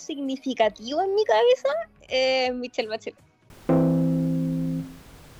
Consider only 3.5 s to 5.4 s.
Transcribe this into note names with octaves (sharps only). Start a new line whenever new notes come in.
E3 C4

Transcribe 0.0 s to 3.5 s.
significativo en mi cabeza es Michelle Bachelet.